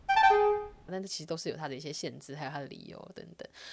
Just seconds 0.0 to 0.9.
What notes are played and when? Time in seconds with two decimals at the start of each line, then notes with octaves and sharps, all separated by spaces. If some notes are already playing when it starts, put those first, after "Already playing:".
0.09 G5
0.16 A5
0.23 G5
0.30 G#4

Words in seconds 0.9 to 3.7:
但是其实都是有它的一些限制，还有它的理由等等。